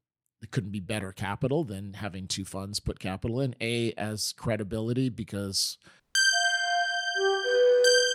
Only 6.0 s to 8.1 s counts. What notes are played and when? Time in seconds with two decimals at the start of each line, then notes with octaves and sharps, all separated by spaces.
6.15 G6
6.33 F5
7.16 G4
7.44 B4
7.84 G6